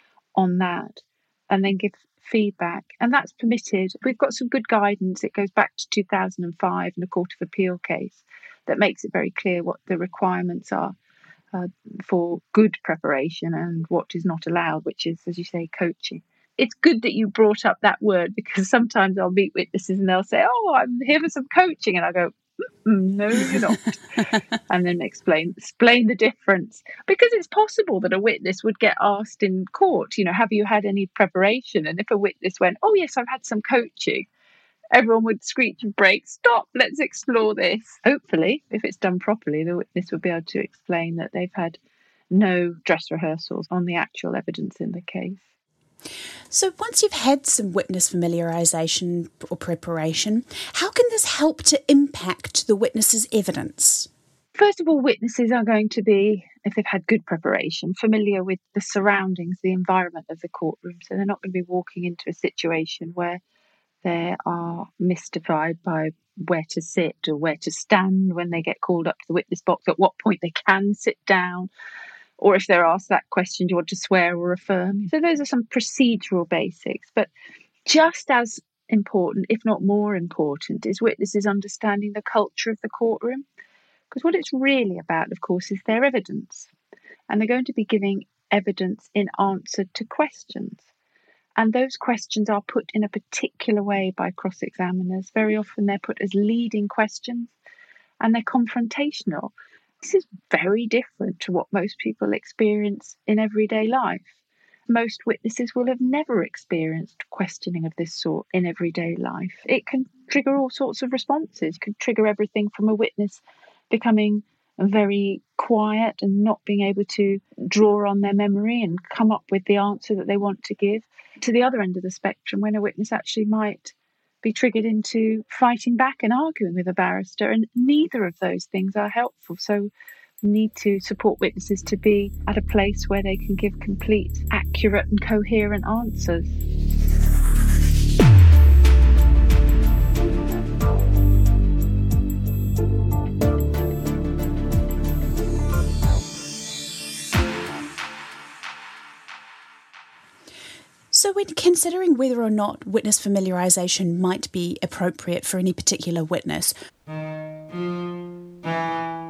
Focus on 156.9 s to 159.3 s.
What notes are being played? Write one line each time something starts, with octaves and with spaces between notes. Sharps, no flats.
D#3
F3
E3